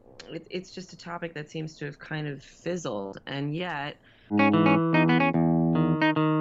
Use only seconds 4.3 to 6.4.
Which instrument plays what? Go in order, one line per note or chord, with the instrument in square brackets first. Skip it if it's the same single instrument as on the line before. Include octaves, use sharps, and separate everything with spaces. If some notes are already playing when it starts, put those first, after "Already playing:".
Already playing: [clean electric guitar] G#2
C#4
E3
C#4
E2 D#4
B3
C#4
E2
D#3
D#4
D#3